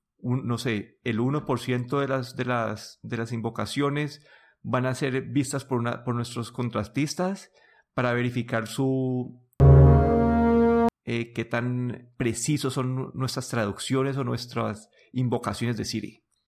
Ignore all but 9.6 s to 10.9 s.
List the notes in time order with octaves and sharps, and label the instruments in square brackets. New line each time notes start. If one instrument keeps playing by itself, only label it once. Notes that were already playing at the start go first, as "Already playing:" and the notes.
Already playing: [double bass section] D#2 C#3
A#3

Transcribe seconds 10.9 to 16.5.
eh, qué tan precisos son nuestras traducciones o nuestras invocaciones de Siri.